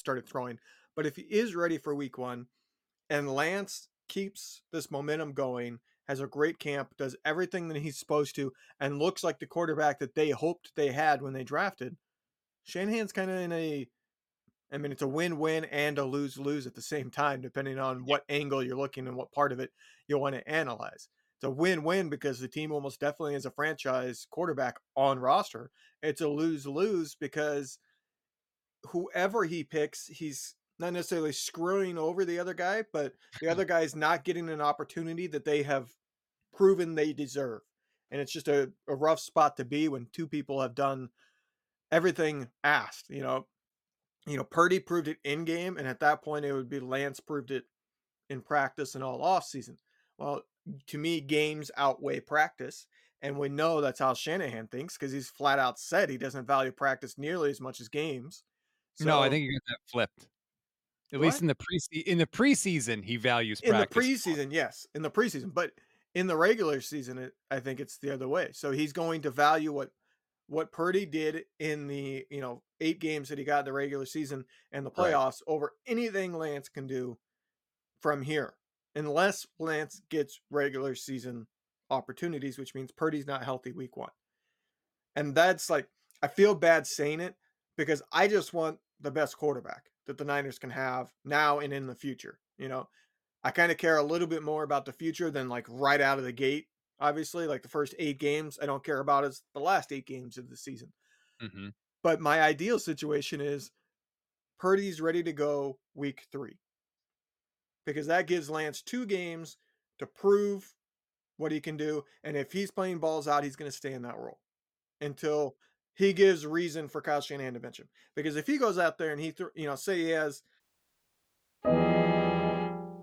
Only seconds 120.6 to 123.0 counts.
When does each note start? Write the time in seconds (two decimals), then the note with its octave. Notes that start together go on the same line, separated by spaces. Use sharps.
121.65 E2 F3 G3 B3 G#4 D#5